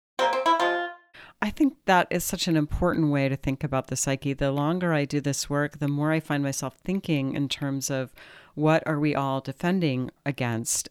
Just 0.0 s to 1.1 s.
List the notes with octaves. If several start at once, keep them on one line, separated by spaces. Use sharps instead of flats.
C3 G3 A#3 C4
C4
E4
C3 F3 G#3 F4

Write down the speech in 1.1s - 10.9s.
I think that is such an important way to think about the psyche. The longer I do this work, the more I find myself thinking in terms of what are we all defending against?